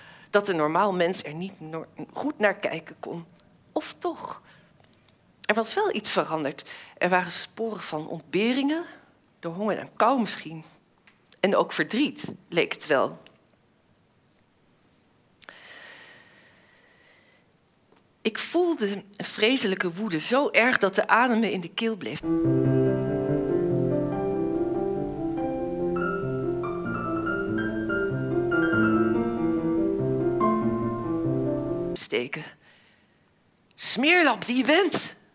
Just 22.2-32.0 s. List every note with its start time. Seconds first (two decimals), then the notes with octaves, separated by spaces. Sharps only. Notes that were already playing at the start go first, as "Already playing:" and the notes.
22.23 E3
22.44 C3
22.65 C3
22.86 G3
23.07 D3
23.28 D3
23.49 F3
23.70 C3
23.91 D4
24.12 G3 G5
24.32 E3
24.54 F4
24.74 G3 G5
24.95 D3
25.17 E4
25.37 C4 G5
25.58 F3
25.79 F3
25.96 E6
26.01 G3 F6
26.22 C3
26.42 F4
26.63 F3 D6
26.84 A#2 F6
26.94 E6
27.05 E4
27.16 E6
27.26 G3 F6
27.47 A2
27.58 G6
27.68 E4
27.89 G3 F6
28.10 C3
28.31 F4
28.51 E3 F6
28.62 G6
28.72 A2 F6
28.83 E6
28.93 F4
29.14 A#3
29.36 E3
29.56 E3
29.77 G3
29.98 C3
30.20 F4
30.40 A3 C6
30.61 A#2
30.82 A#2
31.03 E3
31.24 C3
31.45 D4
31.66 F3